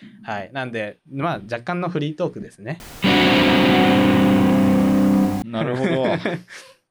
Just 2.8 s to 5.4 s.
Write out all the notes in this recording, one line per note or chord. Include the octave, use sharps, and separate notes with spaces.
G3 C4 D4 F#4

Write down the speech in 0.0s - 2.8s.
はい、なんでまあ若干のフリートークですね。